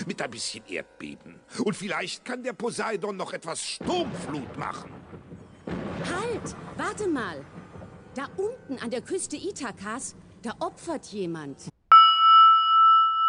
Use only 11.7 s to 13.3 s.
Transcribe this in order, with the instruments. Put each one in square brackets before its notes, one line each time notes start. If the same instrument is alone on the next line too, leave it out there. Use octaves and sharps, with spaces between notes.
[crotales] E6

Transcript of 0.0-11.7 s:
mit ein bisschen Erdbeben. Und vielleicht kann der Poseidon noch etwas Sturmflut machen. Halt, warte mal. Da unten an der Küste Ithakas, da opfert jemand.